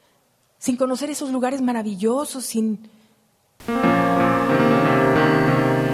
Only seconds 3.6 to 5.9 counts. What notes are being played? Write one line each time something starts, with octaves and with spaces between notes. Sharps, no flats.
A#3
C4
A#2 F3 A#3 C#4
A#2 F3
C3 D#3 C4
A#3
A#3 C#4
C3 D#3
C3 D#3
C3 D#3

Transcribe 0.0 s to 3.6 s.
sin conocer esos lugares maravillosos, sin,